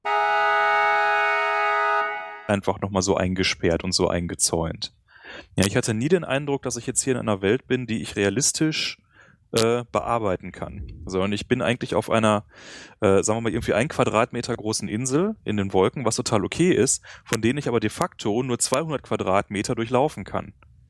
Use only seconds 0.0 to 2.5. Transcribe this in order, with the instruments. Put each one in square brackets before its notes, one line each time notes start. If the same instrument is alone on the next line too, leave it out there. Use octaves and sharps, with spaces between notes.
[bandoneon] G#4 E5 F#5 G#5 A#5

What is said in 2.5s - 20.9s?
einfach nochmal so eingesperrt und so eingezäunt. Ja, ich hatte nie den Eindruck, dass ich jetzt hier in einer Welt bin, die ich realistisch äh, bearbeiten kann. Sondern ich bin eigentlich auf einer, äh, sagen wir mal, irgendwie ein Quadratmeter großen Insel in den Wolken, was total okay ist, von denen ich aber de facto nur 200 Quadratmeter durchlaufen kann.